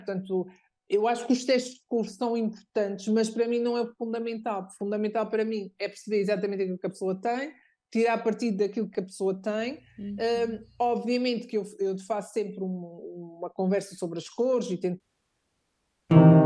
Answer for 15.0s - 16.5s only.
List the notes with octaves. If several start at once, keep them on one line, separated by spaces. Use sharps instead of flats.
C3 D#3 E3